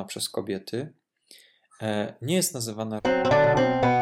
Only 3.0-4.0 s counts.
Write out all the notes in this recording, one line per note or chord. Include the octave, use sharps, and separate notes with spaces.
F#3 C4
C4
D3 D4
B2
C4
B2 B3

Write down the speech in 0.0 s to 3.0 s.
przez kobiety e, nie jest nazywana